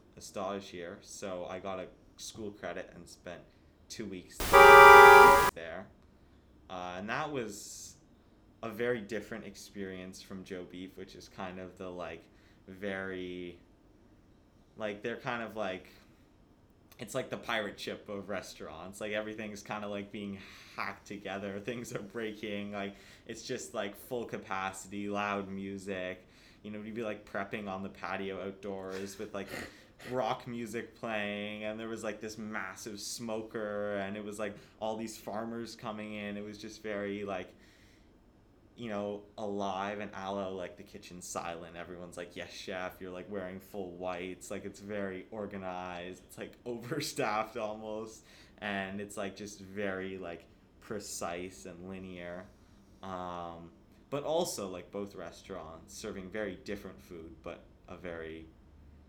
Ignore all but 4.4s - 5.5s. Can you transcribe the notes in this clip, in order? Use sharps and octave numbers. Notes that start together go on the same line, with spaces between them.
G4 G#4 A#4 C#5 B5 D6